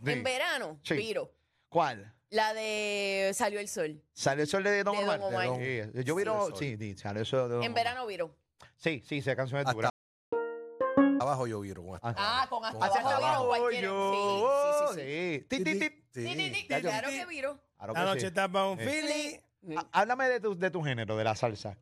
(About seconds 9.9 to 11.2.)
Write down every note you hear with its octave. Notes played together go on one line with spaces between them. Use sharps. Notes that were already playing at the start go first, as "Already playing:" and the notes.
A#4
C5
C#4 C#5